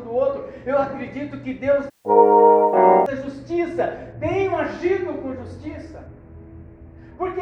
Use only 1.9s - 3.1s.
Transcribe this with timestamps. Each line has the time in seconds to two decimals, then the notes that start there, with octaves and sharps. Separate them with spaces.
2.06 G#2 A#4
2.73 G2 B2 F#3 G3 A#3 E4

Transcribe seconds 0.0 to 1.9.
do outro. Eu acredito que Deus